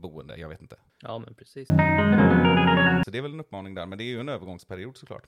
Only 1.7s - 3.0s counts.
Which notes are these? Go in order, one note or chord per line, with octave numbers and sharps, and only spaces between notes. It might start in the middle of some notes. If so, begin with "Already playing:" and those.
Already playing: F#2 D#3 F#3
D#4
G#3
B3
F2 C#3 F#3 A#3
B3
A#4
G#4
A#4
C#5
F#4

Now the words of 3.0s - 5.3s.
Så det är väl en uppmaning där, men det är ju en övergångsperiod såklart.